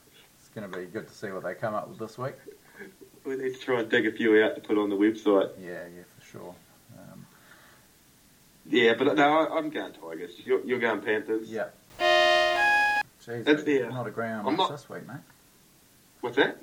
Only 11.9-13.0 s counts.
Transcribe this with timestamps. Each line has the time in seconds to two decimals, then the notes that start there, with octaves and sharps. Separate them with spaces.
12.00 F4 D#5
12.57 G#5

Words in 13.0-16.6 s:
jeez, That's the, not agreeing on I'm not- this week, mate. What's that?